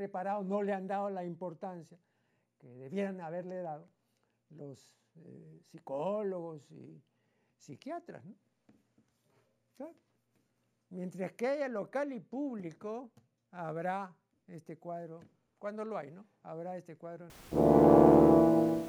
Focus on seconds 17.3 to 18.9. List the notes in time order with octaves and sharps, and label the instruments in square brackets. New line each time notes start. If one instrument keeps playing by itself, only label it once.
[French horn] D2 [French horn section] A#2 E3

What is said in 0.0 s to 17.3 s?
reparado no le han dado la importancia que debieran haberle dado los eh, psicólogos y psiquiatras. Mientras que haya local y público, habrá este cuadro, cuando lo hay, ¿no? Habrá este cuadro